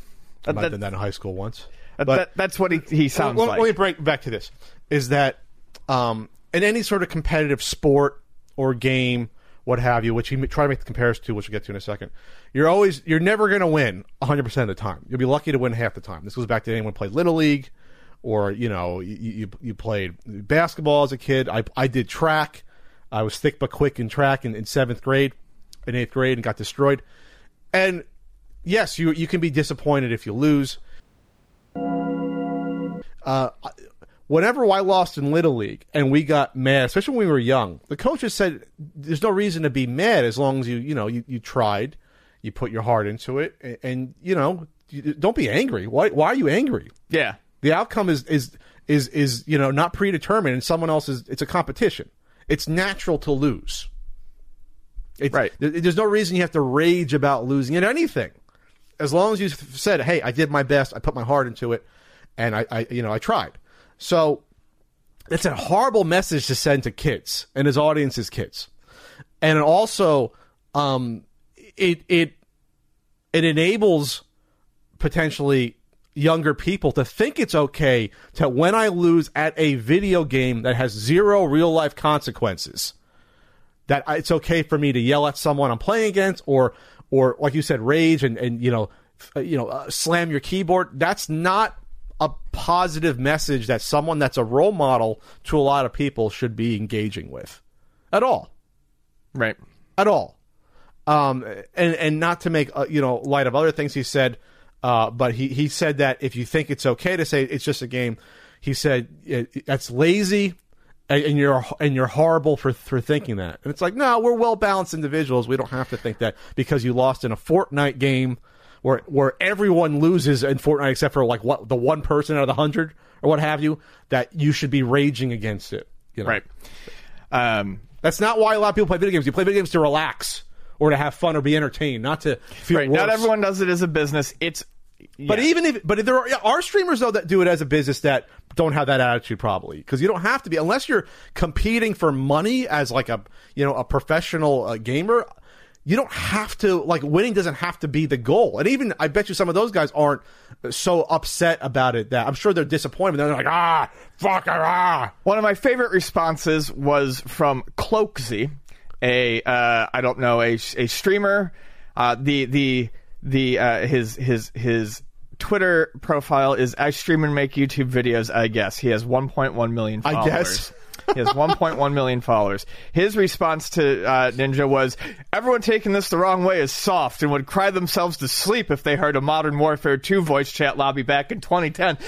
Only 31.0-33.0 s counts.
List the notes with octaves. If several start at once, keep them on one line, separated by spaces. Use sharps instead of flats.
F3 G#3 C#4 B4 F5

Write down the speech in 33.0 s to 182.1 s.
Uh, whenever I lost in Little League and we got mad, especially when we were young, the coaches said there's no reason to be mad as long as you you know you, you tried, you put your heart into it, and, and you know you, don't be angry. Why why are you angry? yeah. The outcome is is is is you know not predetermined, and someone else is. It's a competition. It's natural to lose. It's, Right. There's no reason you have to rage about losing at anything, as long as you said, "Hey, I did my best. I put my heart into it, and I, I you know, I tried." So it's a horrible message to send to kids and his audience is kids, and also um, it it it enables potentially younger people to think it's okay to when I lose at a video game that has zero real life consequences that it's okay for me to yell at someone I'm playing against or or like you said rage and and you know uh, you know uh, slam your keyboard that's not a positive message that someone that's a role model to a lot of people should be engaging with at all Right. at all. Um, and and not to make uh, you know light of other things he said, uh, but he he said that if you think it's okay to say it's just a game, he said that's lazy, and, and you're and you're horrible for for thinking that. And it's like no, we're well balanced individuals. We don't have to think that because you lost in a Fortnite game. Where, where everyone loses in Fortnite except for like what the one person out of the hundred or what have you that you should be raging against it. You know? Right. Um, That's not why a lot of people play video games. You play video games to relax or to have fun or be entertained, not to feel right. Not everyone does it as a business. It's. But even if, but there are, yeah, are streamers though that do it as a business that don't have that attitude probably because you don't have to be unless you're competing for money as like a you know a professional uh, gamer. You don't have to like winning doesn't have to be the goal. And even I bet you some of those guys aren't so upset about it that I'm sure they're disappointed. They're like ah fuck ah. One of my favorite responses was from Cloakzy, a uh, I don't know a a streamer. Uh, the the the uh, his his his Twitter profile is I stream and make YouTube videos. I guess he has 1.1 million. Followers. I guess. He has 1.1 million followers. His response to uh, Ninja was, "Everyone taking this the wrong way is soft and would cry themselves to sleep if they heard a Modern Warfare 2 voice chat lobby back in 2010.